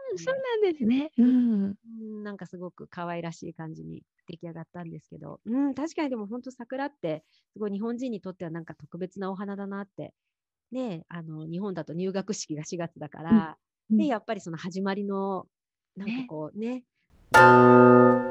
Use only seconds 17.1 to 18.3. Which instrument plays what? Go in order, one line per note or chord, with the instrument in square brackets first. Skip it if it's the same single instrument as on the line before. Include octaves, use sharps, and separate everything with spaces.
[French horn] B2 [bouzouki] B3 C5 [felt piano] A5 F6 A6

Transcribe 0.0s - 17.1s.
けどね、そうなんですね。うん。うんなんかすごく可愛らしい感じに出来上がったんですけど、うん、確かにでも本当桜ってすごい日本人にとってはなんか特別なお花だなって。ねあの日本だと入学式が4月だから、うんでやっぱりその始まりのなんかこうね。